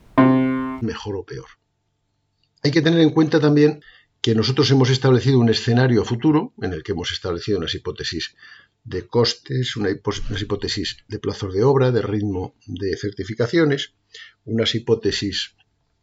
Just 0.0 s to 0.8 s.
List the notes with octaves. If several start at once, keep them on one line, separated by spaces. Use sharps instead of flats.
C3